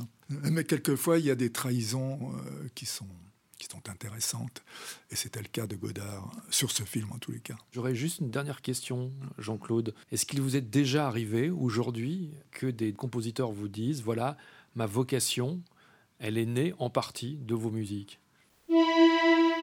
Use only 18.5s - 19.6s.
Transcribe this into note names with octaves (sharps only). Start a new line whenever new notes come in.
E4 B5